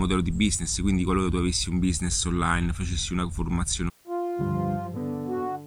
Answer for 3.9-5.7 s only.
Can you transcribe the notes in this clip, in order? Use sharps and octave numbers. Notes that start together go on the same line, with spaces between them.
F4
C#2 G2 D3 F3 G3
D3 B3
F#4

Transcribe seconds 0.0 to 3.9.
modello di business, quindi qualora tu avessi un business online, facessi una formazione